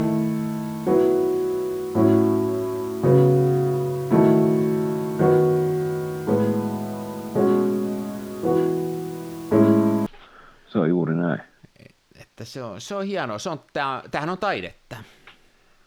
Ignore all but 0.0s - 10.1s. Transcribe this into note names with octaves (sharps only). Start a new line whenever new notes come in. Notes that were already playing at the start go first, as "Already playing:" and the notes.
Already playing: D#3 A3 E4
F#3 B3 E4
A2 F#3 C#4 E4
C#3 F#3 B3
D#3 F#3 A3 E4
D#3 F#3 B3 F#4
A2 G#3 B3
B2 G#3 C#4 F#4
E3 B3 F#4
A2 G#3 C#4 E4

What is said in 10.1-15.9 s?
Se on juuri näin. Että se on, se on hienoa, se on, tää, tämähän on taidetta.